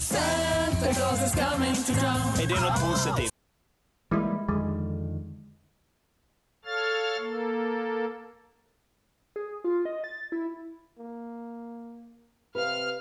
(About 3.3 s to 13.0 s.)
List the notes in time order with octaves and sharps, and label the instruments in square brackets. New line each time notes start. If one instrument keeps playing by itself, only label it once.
[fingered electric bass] E3 G3 A#3 [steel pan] G#3 E4
[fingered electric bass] F2 D3 D#3 [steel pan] G#3
[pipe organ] A4 C#5 F5 F6 A6
A#3 A4
[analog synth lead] G#4
F4
D#5
A6
E4
[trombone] A#3
[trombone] C3 [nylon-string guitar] B4 [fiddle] F5 [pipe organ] F6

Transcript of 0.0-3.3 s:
Santa Claus is coming to town. Är det något positivt?